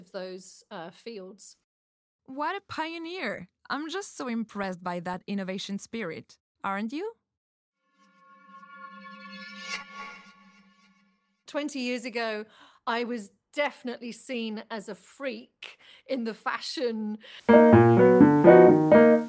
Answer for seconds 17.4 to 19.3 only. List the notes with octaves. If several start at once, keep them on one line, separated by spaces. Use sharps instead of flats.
A#3 D#4
A#2
F#3 B3
D3
F3 B3 D#4 F#4
D#3
A#3 D#4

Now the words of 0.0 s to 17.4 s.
of those uh, fields. What a pioneer! I'm just so impressed by that innovation spirit, aren't you? 20 years ago, I was definitely seen as a freak in the fashion